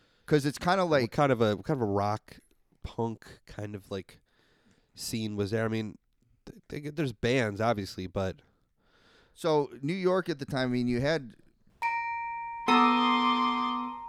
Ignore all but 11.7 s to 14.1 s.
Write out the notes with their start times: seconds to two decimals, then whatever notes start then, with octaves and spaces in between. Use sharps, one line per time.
11.82 A#5 D7
12.68 B3 A4 A#5 C6 D6 D#6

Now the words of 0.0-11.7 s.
because it's kind of What like kind of a kind of a rock punk kind of like scene was there? I mean, th- they, there's bands obviously, but So New York at the time, I mean, you had